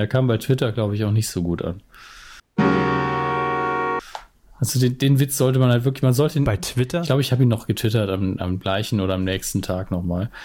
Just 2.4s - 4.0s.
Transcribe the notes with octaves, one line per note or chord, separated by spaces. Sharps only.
D#2 C#3 F#3 F#4 A#4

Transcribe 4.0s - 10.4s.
Also den, den Witz sollte man halt wirklich, man sollte ihn. Bei Twitter? Ich glaube, ich habe ihn noch getwittert am, am gleichen oder am nächsten Tag nochmal.